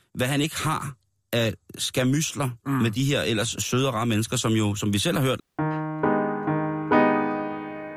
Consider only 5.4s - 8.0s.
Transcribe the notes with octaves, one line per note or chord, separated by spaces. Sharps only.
D#3
G#3 B3 D#4 G4
D#3
G#3 B3 D#4 G4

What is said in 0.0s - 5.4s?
hvad han ikke har af skamysler mm. med de her ellers søde og rare mennesker, som jo, som vi selv har hørt,